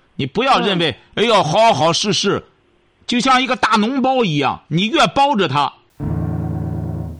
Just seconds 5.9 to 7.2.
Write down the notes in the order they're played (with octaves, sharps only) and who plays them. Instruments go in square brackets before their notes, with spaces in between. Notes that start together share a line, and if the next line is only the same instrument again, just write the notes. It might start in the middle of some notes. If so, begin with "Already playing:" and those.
[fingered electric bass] E2 A2 D3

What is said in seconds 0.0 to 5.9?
你不要认为，哎呦，好好是是，就像一个大脓包一样，你越包着它，